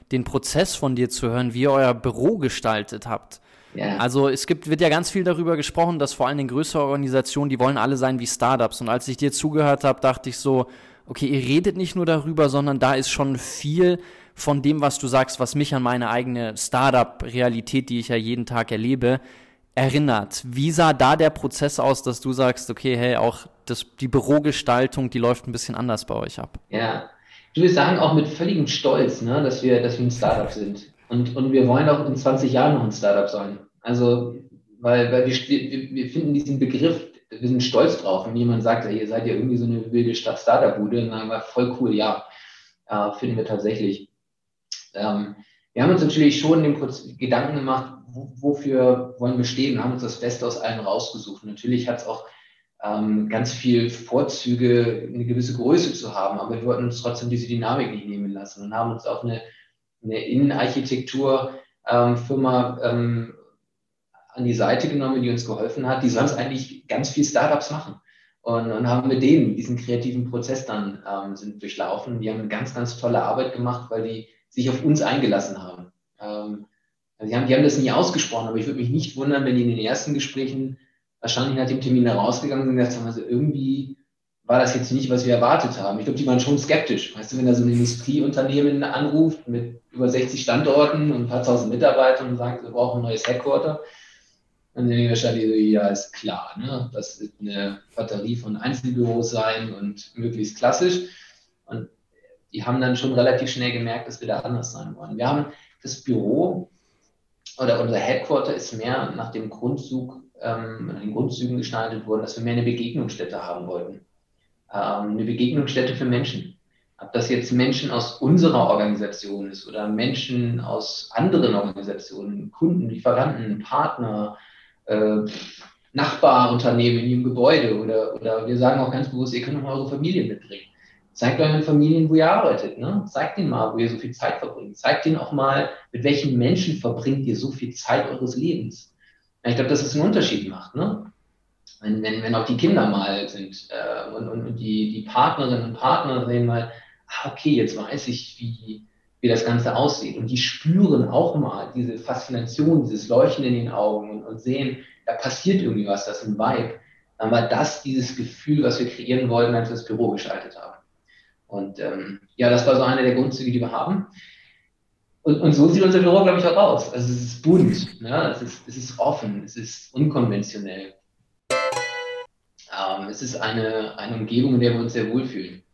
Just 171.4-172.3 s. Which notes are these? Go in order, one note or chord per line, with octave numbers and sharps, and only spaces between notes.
D4 C5 E5
B4 G#5